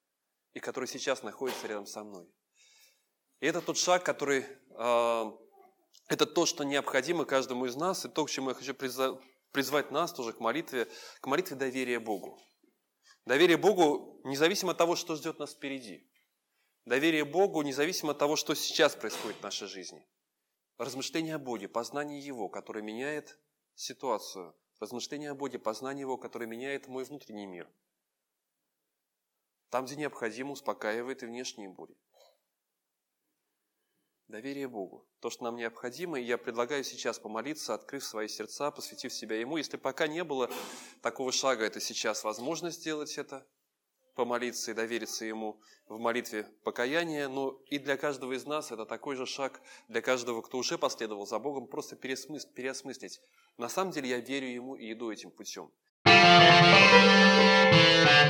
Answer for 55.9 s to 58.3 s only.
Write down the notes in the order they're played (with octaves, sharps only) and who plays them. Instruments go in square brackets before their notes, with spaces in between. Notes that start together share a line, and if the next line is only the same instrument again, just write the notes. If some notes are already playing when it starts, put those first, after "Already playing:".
[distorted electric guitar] G3 [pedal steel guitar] F4 A4
[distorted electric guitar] F3
E3
F3
F3
[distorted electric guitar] G3 [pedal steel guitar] D5
[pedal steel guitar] C5
B4
A4 C5
A4 C5
[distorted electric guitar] E3
D3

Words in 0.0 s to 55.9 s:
и который сейчас находится рядом со мной. И это тот шаг, который, э, это то, что необходимо каждому из нас, и то, к чему я хочу призвать нас тоже к молитве, к молитве доверия Богу. Доверие Богу независимо от того, что ждет нас впереди. Доверие Богу независимо от того, что сейчас происходит в нашей жизни. Размышление о Боге, познание Его, которое меняет ситуацию. Размышление о Боге, познание Его, которое меняет мой внутренний мир. Там, где необходимо, успокаивает и внешние бури. Доверие Богу. То, что нам необходимо, и я предлагаю сейчас помолиться, открыв свои сердца, посвятив себя Ему. Если пока не было такого шага, это сейчас возможно сделать это– помолиться и довериться Ему в молитве покаяния, но и для каждого из нас это такой же шаг, для каждого, кто уже последовал за Богом, просто переосмыслить. переосмыслить. На самом деле я верю Ему и иду этим путем,